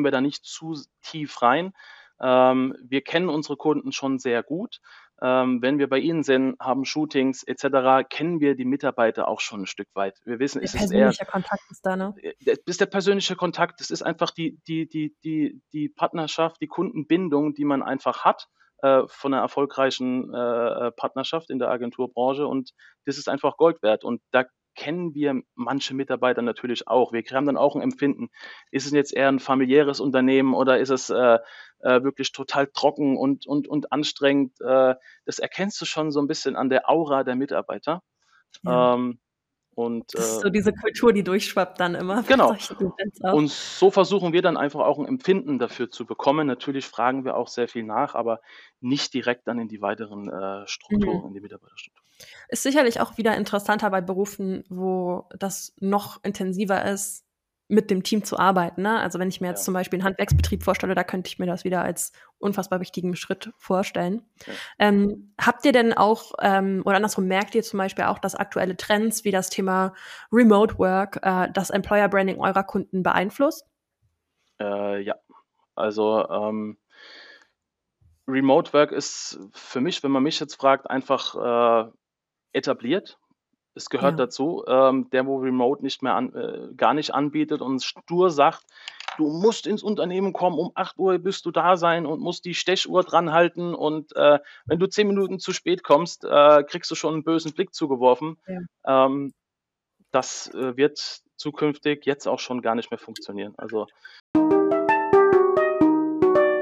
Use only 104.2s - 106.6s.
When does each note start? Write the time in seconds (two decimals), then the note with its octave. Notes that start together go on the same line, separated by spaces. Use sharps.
104.35 D#4
104.51 G4
104.71 E5
104.89 A5
105.13 G4
105.33 F#4
105.57 D#5
105.81 D#4
106.22 F#4
106.35 D5